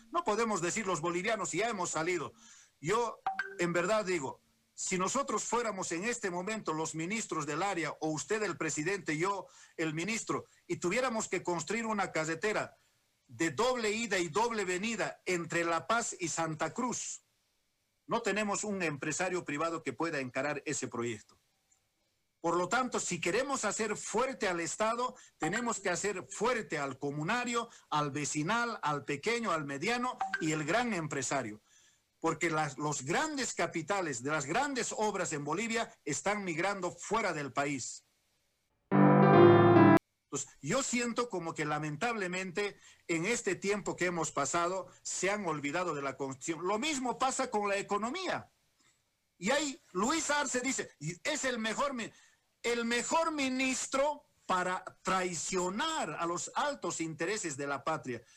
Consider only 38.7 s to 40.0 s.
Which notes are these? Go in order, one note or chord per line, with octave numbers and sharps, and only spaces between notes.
G1 G2 D3 G3
G4
A1 A2 G3 F4
D3 G3 E4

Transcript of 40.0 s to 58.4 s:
Yo siento como que lamentablemente en este tiempo que hemos pasado se han olvidado de la Constitución. Lo mismo pasa con la economía. Y ahí Luis Arce dice, es el mejor, el mejor ministro para traicionar a los altos intereses de la patria.